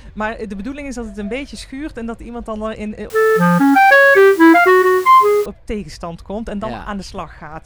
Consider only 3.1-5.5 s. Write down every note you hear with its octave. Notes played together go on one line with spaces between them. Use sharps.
A4
F3
C#4
G5
C#5
G4
E4
F5
F#4
F#4
C6
G#4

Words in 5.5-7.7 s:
op tegenstand komt en dan Ja. aan de slag gaat.